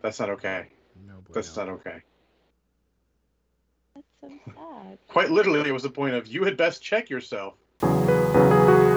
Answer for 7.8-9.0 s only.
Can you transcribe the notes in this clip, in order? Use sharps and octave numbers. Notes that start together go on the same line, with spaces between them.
E2 C#3 F#3 G#4
B4
E2 C#3 F#3 B4
G#4
F#4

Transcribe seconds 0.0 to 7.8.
That's not okay. No, boy. That's no. not okay. That's so sad. Quite literally, it was the point of you had best check yourself